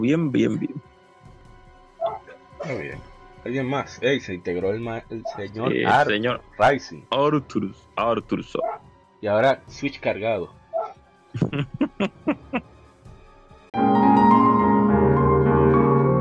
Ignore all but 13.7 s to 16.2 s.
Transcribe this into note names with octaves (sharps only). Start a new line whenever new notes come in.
A#2 G#3 C#4 G5
A#5
A#2 G#3 C#4 G#5
A#5
A#2 G#3 C#4 C6
C6
A#2 G#3 C#4 A#5
D#2 C#3 G3
D#2 C#3 G3 C6
D#2 C#3 G3
D#2 C#3 G3 C#6
F3 C4